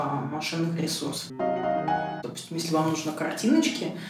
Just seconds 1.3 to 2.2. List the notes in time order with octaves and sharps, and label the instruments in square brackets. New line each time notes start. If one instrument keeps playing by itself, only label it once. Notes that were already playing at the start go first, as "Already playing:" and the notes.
Already playing: [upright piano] C3
F#3 D#5 F5
F#5
D#5 F5
D#3
F#5 G#5